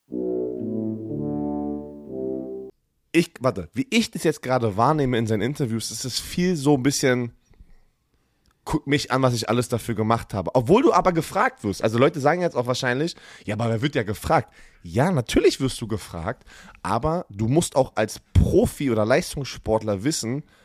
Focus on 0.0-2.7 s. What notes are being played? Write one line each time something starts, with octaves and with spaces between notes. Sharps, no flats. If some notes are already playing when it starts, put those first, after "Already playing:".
B1 B2
A2
D2 D3
C2 C3